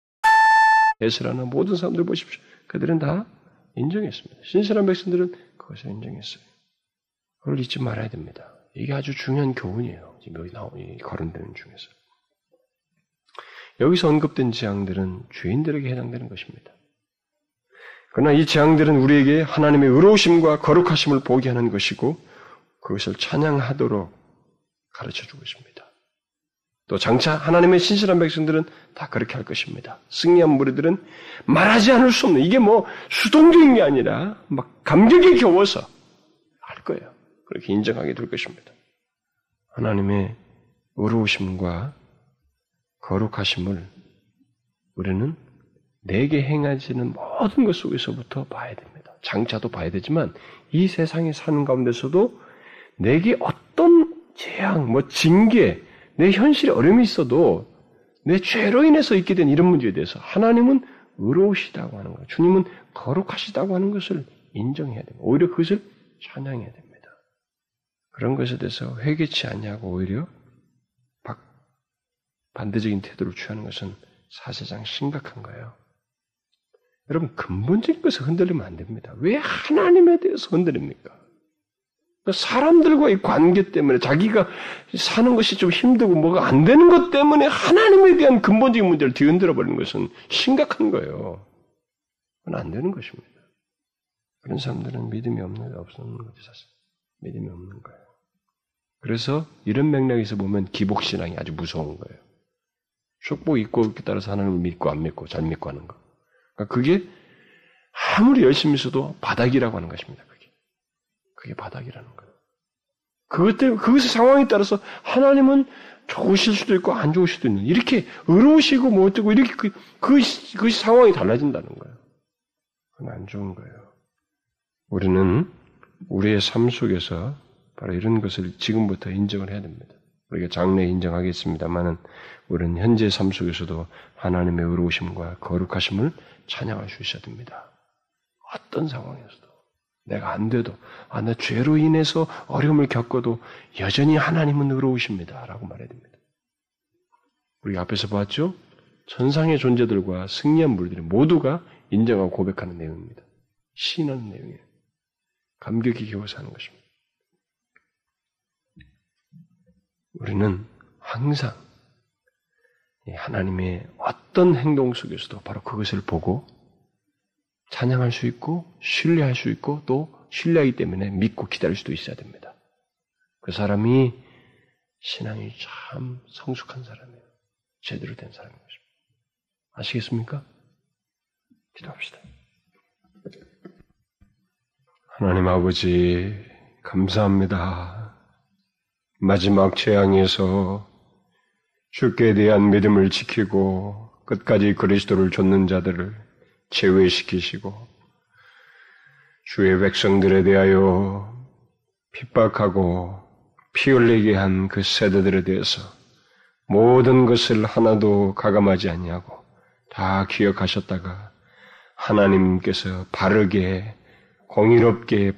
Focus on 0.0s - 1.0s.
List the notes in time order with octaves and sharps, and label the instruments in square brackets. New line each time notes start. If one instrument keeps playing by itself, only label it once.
[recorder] A5